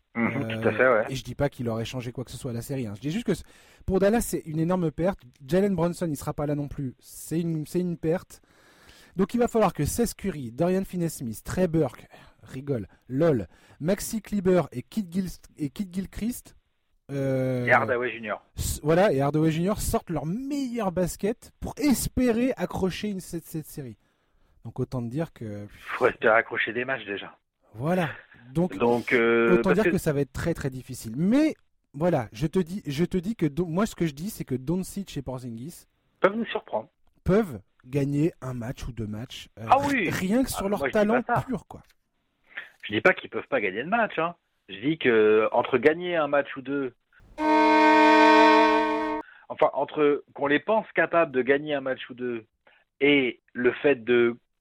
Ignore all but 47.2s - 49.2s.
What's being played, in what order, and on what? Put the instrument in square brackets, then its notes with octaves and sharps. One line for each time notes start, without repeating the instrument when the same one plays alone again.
[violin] A3 D#4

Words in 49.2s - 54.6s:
enfin entre qu'on les pense capables de gagner un match ou deux et le fait de